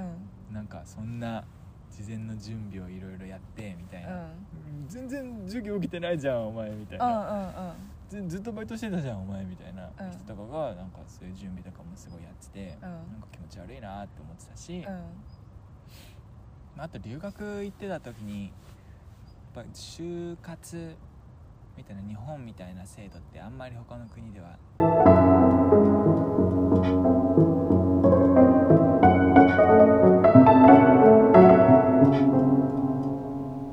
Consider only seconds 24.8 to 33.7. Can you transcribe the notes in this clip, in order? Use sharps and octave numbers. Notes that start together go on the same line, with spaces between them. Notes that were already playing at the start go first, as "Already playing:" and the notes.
Already playing: E3 E5 A5
F#5
F#2 E5
C4
G#3
E3
F#2
F#2
C4 E5
E3
F#2
F#2 C#5
C5
C#5
C4 D#5
E3 E5
F#2 F#5
C#4 F#5
D#5
A3
D#5
F#3
E5
C3
A5
E5
C#4 F#5
A3
F#3 E5
F#5
E5
C3
C#3
C4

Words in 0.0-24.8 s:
うんなんかそんな事前の準備をいろいろやってみたいな、うん。うん全然授業受けてないじゃんお前みたいうんな、うんずずっとバイトしてたじゃんお前みたいなうん。人とかがなんかそういう準備とかもすごいやってて、うん。なんか気持ち悪いなって思ってたし、うん。まああと留学行ってた時にやっぱ就活みたいな日本みたいな制度ってあんまり他の国では